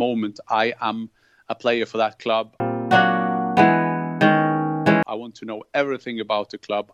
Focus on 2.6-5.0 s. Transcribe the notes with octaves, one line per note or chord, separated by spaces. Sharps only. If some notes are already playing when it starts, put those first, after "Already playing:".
Already playing: A#2 G3 C4 F4
F#3 A#3 D4 F#4
E3 G#3 B3
D#3 G#3 C#4
E3 G#3 C#4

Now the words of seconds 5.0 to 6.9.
I want to know everything about the club.